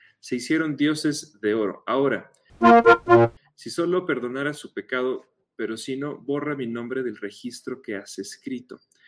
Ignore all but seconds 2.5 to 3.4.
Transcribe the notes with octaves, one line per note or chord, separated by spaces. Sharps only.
A#3 F4
F4 A#4
A#2 F4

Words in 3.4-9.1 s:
si solo perdonara su pecado, pero si no, borra mi nombre del registro que has escrito.